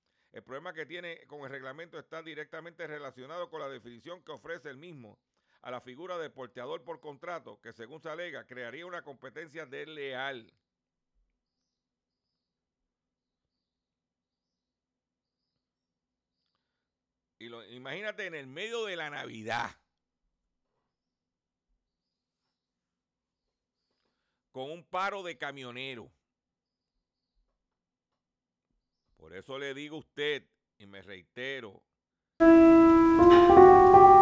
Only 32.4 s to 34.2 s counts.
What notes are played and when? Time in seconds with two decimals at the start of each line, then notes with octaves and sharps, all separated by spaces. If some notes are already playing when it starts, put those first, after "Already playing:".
Already playing: E4
33.19 F4
33.49 G4
33.57 F#4
33.94 G4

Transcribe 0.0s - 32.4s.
el problema que tiene con el reglamento está directamente relacionado con la definición que ofrece el mismo a la figura de porteador por contrato, que según se alega crearía una competencia desleal. Y lo, imagínate en el medio de la Navidad. Con un paro de camioneros. Por eso le digo a usted, y me reitero,